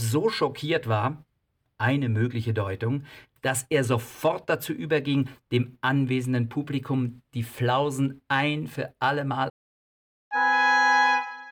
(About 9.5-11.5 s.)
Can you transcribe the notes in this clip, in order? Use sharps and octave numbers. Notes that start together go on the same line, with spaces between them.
C4 B4 G#5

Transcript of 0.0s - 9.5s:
so schockiert war, eine mögliche Deutung, dass er sofort dazu überging, dem anwesenden Publikum die Flausen ein für allemal